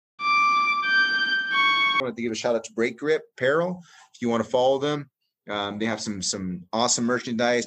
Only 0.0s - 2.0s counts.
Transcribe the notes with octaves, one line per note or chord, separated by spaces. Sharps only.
D6
G6
C#6